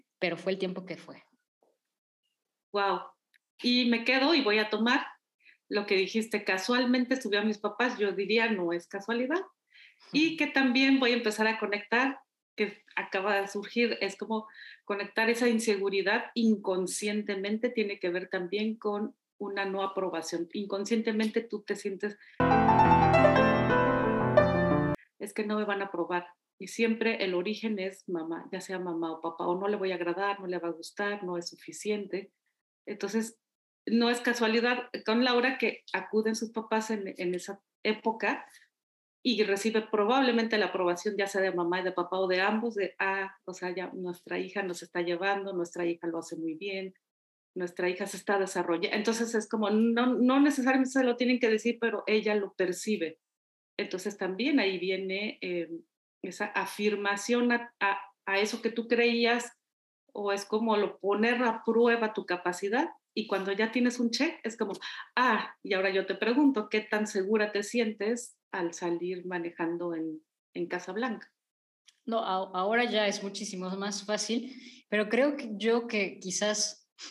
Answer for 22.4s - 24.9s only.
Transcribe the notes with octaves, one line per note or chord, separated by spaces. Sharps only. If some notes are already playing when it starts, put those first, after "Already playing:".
Already playing: E2 B2 C4 B4 E5 F5
A3 G5
B2 A5
A5
E2
A5
B2 G5
E5
C4
D5
A3 C5
B2
B2 B4
C4
A3
B2
F2 D5
F3
D3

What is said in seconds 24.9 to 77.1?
es que no me van a aprobar, y siempre el origen es mamá, ya sea mamá o papá, o no le voy a agradar, no le va a gustar, no es suficiente. Entonces, no es casualidad con Laura que acuden sus papás en, en esa época y recibe probablemente la aprobación ya sea de mamá y de papá o de ambos, de, ah, o sea, ya nuestra hija nos está llevando, nuestra hija lo hace muy bien, nuestra hija se está desarrollando. Entonces es como, no, no necesariamente se lo tienen que decir, pero ella lo percibe. Entonces también ahí viene eh, esa afirmación a, a, eso que tú creías o es como lo poner a prueba tu capacidad y cuando ya tienes un check es como, ah, y ahora yo te pregunto, ¿qué tan segura te sientes al salir manejando en, en Casablanca? No, ahora ya es muchísimo más fácil, pero creo que yo que quizás,